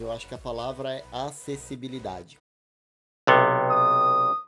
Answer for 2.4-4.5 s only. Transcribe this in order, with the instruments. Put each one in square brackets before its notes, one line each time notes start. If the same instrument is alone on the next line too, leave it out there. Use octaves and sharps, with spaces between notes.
[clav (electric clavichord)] B1 C3 B3
[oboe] D#6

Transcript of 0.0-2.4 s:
Eu acho que a palavra é acessibilidade.